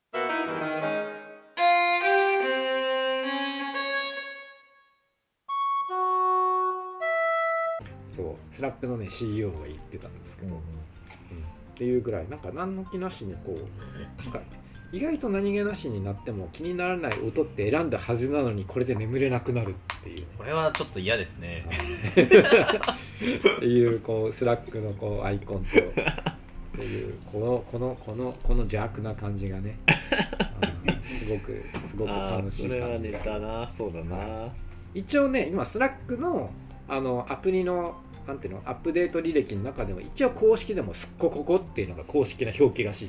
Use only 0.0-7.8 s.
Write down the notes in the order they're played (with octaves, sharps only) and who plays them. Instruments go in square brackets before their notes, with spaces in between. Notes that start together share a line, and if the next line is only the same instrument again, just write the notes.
[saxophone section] B2 A#3 F#4 B4 E5
D#4 E4
E2 G2 D#3 E3
D#3
G#3 C#4 D#4
[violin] F4
G4
C4
C#4
C#5
[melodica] C#6
F#4
E5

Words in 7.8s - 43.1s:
そう。Slack のね CEO が言ってたんですけど、うん。っていうぐらい。なんか何の気なしにこうなんか意外と何気なしになっても気にならない音って選んだはずなのにこれで眠れなくなるっていう。ねこれはちょっと嫌ですね。っ ていうこう Slack のこうアイコンと っていうこのこのこのこの邪悪な感じがね、うんすごくすごくあ楽しいな。そうだな。一応ね今 Slack の あのアプリのなんていうのアップデート履歴の中でも一応公式でもすっこここっていうのが公式な表記らしい。